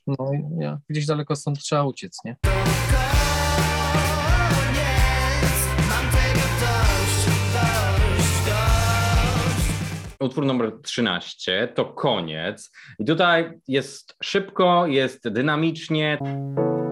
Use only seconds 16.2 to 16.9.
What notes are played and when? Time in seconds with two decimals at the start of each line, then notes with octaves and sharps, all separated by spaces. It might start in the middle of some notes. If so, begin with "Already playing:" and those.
Already playing: C#3
16.57 E3 B3 A4 C#5